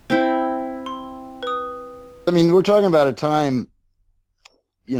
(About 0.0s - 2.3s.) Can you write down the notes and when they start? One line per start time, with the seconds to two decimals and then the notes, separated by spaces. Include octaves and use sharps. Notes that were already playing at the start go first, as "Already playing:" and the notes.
0.10 C4 E4 C5 G6
0.86 C6
1.43 B4 D#6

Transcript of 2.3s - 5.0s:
I mean we're talking about a time, you